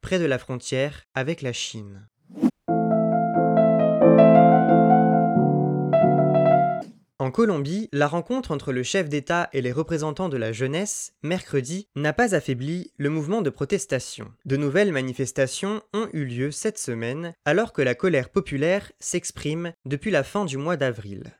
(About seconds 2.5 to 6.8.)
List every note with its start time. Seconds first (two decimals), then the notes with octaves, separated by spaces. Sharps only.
2.68 E3 A3 C4 F5
2.91 E5
3.12 F5
3.34 E3 A3 C4 F5
3.57 E5
3.79 D#5
4.01 E3 A3 C4 D5
4.18 E5
4.35 F5
4.52 F#5
4.68 E3 A3 C4 F5
4.90 F#5
5.13 F5
5.35 D3 F#3 B3
5.93 E5
6.01 D3 F#3 B3 F5
6.18 E5
6.34 E5
6.46 E5
6.51 F5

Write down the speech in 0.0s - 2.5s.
près de la frontière avec la Chine.